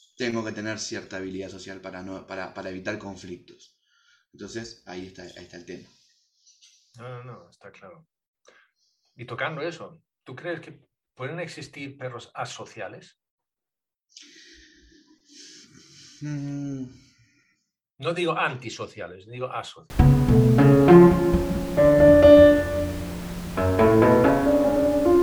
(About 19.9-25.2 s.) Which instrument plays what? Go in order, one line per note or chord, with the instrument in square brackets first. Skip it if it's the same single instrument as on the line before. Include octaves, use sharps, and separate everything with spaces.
[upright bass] C#3 [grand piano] B3
[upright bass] B2 [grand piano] A3
[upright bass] C#3 [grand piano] C#4
[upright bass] F3
F3
F3
F3
[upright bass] D3 [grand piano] D4
[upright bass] F#2 [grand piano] D4
[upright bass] F2
[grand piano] D4
[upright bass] F2
F#2
A2
B2
C#3
[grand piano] D4
C#4
D4
F4